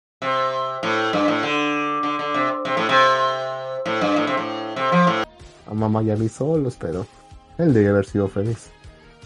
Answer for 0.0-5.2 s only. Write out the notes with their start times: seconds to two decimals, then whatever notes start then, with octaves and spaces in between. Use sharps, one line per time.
0.22 C3
0.83 A2
1.13 G2
1.28 A2
1.43 D3
2.03 D3
2.19 D3
2.34 C3
2.65 C3
2.77 A2
2.89 C3
3.86 A2
4.01 G2
4.16 A2
4.27 C3
4.37 A2
4.76 C3
4.92 F3
5.07 A2